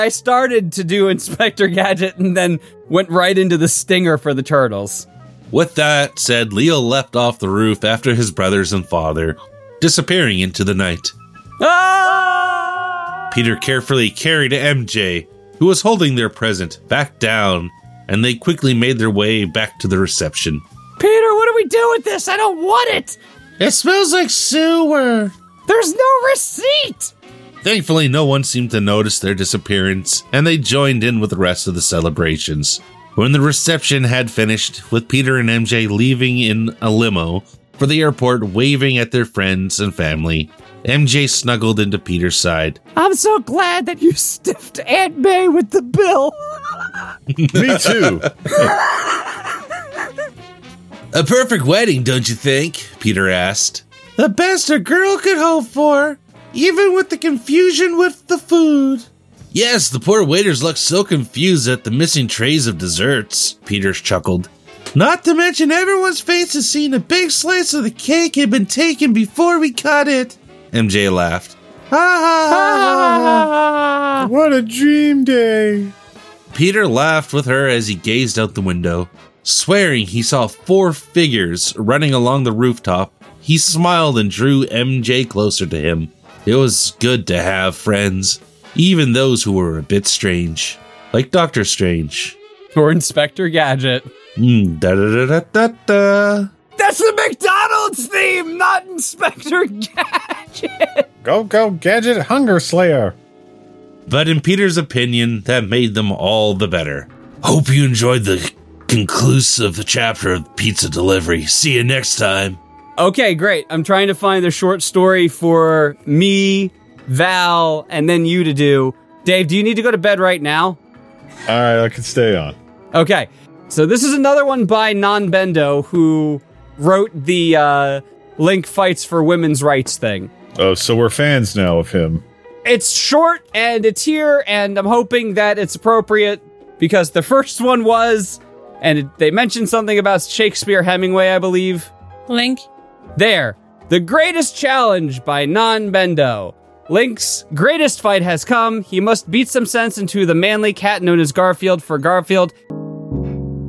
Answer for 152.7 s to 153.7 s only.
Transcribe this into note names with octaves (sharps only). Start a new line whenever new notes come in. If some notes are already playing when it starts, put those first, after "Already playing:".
Already playing: D#3 G#3 C#4
C#2 C#3 F#3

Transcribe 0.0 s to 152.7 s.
I started to do Inspector Gadget and then went right into the stinger for the turtles. With that said, Leo leapt off the roof after his brothers and father, disappearing into the night. Ah! Peter carefully carried MJ, who was holding their present, back down, and they quickly made their way back to the reception. Peter, what do we do with this? I don't want it. It smells like sewer. There's no receipt. Thankfully, no one seemed to notice their disappearance, and they joined in with the rest of the celebrations. When the reception had finished, with Peter and MJ leaving in a limo for the airport, waving at their friends and family, MJ snuggled into Peter's side. I'm so glad that you stiffed Aunt May with the bill. Me too. A perfect wedding, don't you think? Peter asked. The best a girl could hope for, even with the confusion with the food. Yes, the poor waiters looked so confused at the missing trays of desserts, Peters chuckled. Not to mention everyone's faces seeing a big slice of the cake had been taken before we cut it. MJ laughed. Ha ha ha ha. what a dream day. Peter laughed with her as he gazed out the window. Swearing he saw four figures running along the rooftop, he smiled and drew MJ closer to him. It was good to have friends, even those who were a bit strange, like Doctor Strange. Or Inspector Gadget. Mm, da da da da da da. That's the McDonald's theme, not Inspector Gadget. Go, go, Gadget Hunger Slayer. But in Peter's opinion, that made them all the better. Hope you enjoyed the conclusive chapter of Pizza Delivery. See you next time. Okay, great. I'm trying to find the short story for me, Val, and then you to do. Dave, do you need to go to bed right now? All right, I can stay on. Okay. So this is another one by Non Bendo who wrote the uh, Link Fights for Women's Rights thing. Oh, so we're fans now of him. It's short and it's here, and I'm hoping that it's appropriate because the first one was, and it, they mentioned something about Shakespeare Hemingway, I believe. Link. There, the greatest challenge by Non Bendo. Link's greatest fight has come. He must beat some sense into the manly cat known as Garfield, for Garfield